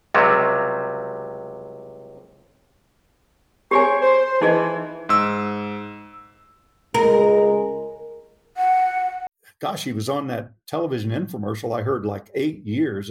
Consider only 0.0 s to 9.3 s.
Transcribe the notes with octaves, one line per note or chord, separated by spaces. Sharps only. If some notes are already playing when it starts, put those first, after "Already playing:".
C#2 C3 F#3 G3
G4 G#4 C5 C#5 G#5
C5
E3 D#4 G#4 D#5
G#2 E6
C#2 G#3 A#4
F#5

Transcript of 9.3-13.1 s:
gosh, he was on that television infomercial. I heard like eight years.